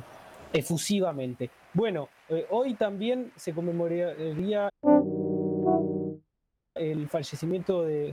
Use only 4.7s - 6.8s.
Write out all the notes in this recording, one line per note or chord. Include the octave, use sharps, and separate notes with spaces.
G2 D#3 F#3 C4 D4
E4 F#4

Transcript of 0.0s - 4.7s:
efusivamente. Bueno, eh, hoy también se conmemoraría